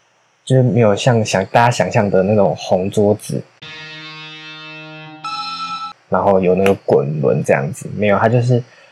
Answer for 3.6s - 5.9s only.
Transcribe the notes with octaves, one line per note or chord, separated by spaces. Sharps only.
D#3
F2 G#5 E6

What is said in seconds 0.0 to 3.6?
就是没有像想大家想象的那种红桌子。